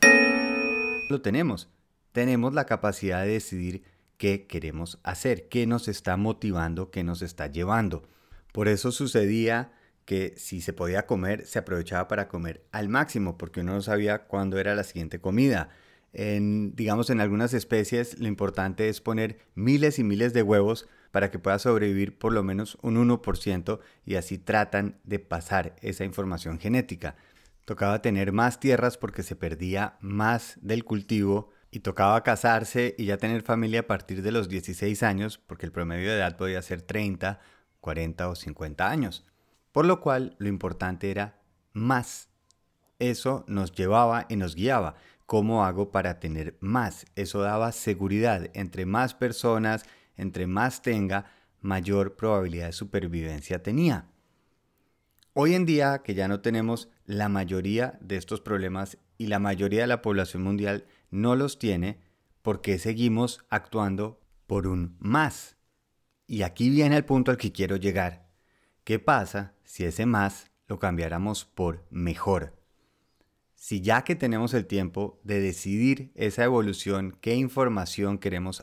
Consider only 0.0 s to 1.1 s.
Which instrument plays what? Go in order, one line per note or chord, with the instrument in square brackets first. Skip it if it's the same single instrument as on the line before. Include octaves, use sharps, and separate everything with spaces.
[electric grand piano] A#3 B3 A4 [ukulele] C#4 [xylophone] A#6 [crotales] D#7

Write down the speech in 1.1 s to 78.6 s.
lo tenemos. Tenemos la capacidad de decidir qué queremos hacer, qué nos está motivando, qué nos está llevando. Por eso sucedía que si se podía comer, se aprovechaba para comer al máximo, porque uno no sabía cuándo era la siguiente comida. En, digamos, en algunas especies lo importante es poner miles y miles de huevos para que pueda sobrevivir por lo menos un 1% y así tratan de pasar esa información genética. Tocaba tener más tierras porque se perdía más del cultivo y tocaba casarse y ya tener familia a partir de los 16 años porque el promedio de edad podía ser 30, 40 o 50 años. Por lo cual lo importante era más. Eso nos llevaba y nos guiaba. ¿Cómo hago para tener más? Eso daba seguridad. Entre más personas, entre más tenga, mayor probabilidad de supervivencia tenía. Hoy en día, que ya no tenemos la mayoría de estos problemas y la mayoría de la población mundial no los tiene, ¿por qué seguimos actuando por un más? Y aquí viene el punto al que quiero llegar. ¿Qué pasa si ese más lo cambiáramos por mejor? si ya que tenemos el tiempo de decidir esa evolución, qué información queremos